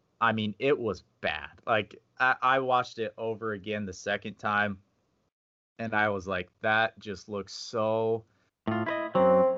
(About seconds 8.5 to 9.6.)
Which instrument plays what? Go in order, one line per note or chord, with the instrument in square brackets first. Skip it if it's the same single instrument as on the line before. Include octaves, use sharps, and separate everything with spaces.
[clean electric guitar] A2 F4
E4 B4 D#5
[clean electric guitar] F#2 F#3 [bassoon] C4